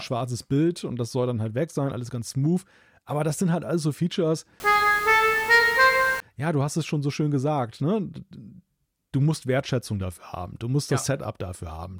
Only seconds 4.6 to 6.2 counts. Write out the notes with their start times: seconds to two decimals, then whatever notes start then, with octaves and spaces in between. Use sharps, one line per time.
4.65 G#4
5.07 A4
5.50 A#4
5.78 C5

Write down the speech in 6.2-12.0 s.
ja, du hast es schon so schön gesagt, ne? Du musst Wertschätzung dafür haben. Du musst das ja. Setup dafür haben.